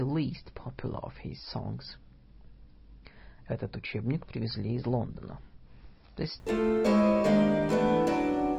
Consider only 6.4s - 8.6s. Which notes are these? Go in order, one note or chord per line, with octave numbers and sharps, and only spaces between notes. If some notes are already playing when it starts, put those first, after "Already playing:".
A3 F4 G4 A4
G#3 E4 G4 C5 C#5 D#5
D#3 G#3 A#3 D4 G4 F5
E3 A3 B3 D4
F#3 C#4 D4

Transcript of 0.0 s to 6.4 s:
least popular of his songs. Этот учебник привезли из Лондона. This